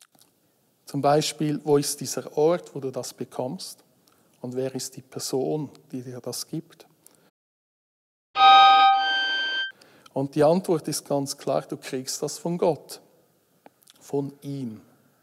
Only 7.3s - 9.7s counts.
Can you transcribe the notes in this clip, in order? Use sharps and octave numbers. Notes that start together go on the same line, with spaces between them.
G5 D#6
G6